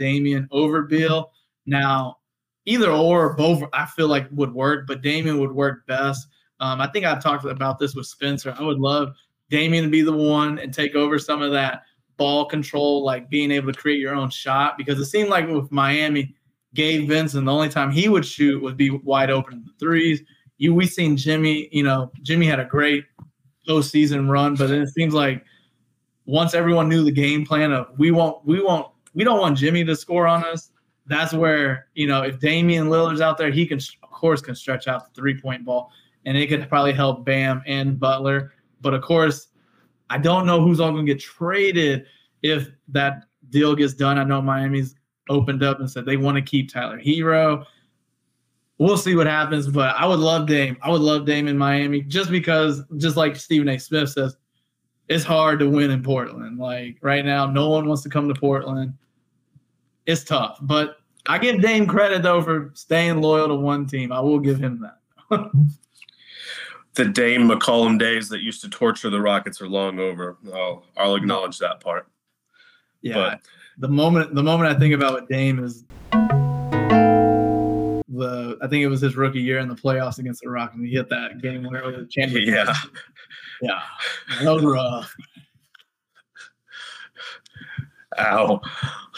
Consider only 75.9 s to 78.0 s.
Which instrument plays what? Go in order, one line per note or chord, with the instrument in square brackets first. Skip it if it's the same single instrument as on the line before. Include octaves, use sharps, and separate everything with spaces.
[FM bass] A3 [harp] B3
[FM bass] C#3
[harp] A2 B3 D#4
[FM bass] A3 [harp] A4 F5 G5